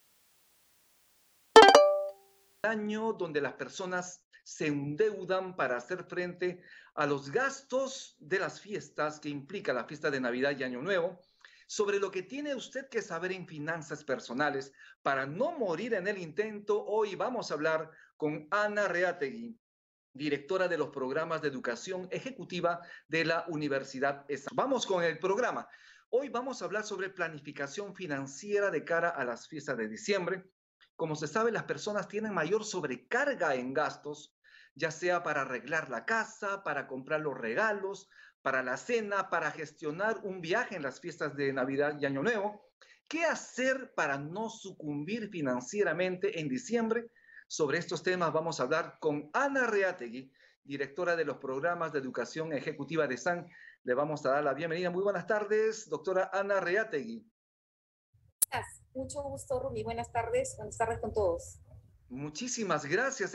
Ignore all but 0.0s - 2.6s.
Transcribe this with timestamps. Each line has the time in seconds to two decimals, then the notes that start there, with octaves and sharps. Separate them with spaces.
1.56 A4
1.62 G4
1.68 G5
1.75 D5